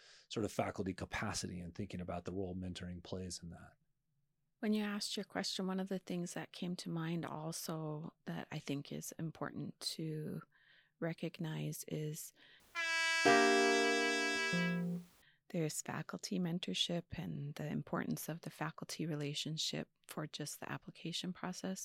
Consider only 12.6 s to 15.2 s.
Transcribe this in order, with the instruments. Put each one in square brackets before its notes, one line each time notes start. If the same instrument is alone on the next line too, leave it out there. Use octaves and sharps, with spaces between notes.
[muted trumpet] E4
[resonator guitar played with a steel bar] A#3 G4 [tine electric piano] D4 A#4 F5
[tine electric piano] F3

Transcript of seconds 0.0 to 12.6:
sort of faculty capacity and thinking about the role mentoring plays in that. When you asked your question, one of the things that came to mind also that I think is important to recognize is